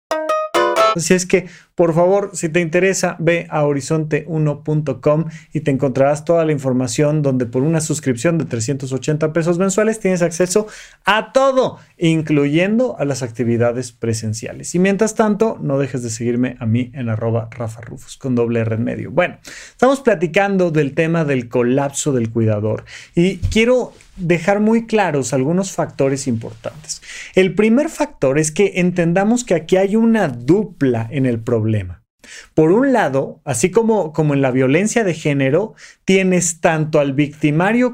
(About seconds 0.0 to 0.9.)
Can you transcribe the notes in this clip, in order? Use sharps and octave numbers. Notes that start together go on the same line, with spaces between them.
D#4
D#5
G#3 F4 B4 D5
C3 A3 G#4 A4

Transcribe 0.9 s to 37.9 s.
Así es que, por favor, si te interesa, ve a horizonte1.com y te encontrarás toda la información donde por una suscripción de 380 pesos mensuales tienes acceso a todo, incluyendo a las actividades presenciales. Y mientras tanto, no dejes de seguirme a mí en arroba Rafa Rufus con doble R en medio. Bueno, estamos platicando del tema del colapso del cuidador y quiero dejar muy claros algunos factores importantes. El primer factor es que entendamos que aquí hay una dupla en el problema. Por un lado, así como, como en la violencia de género, tienes tanto al victimario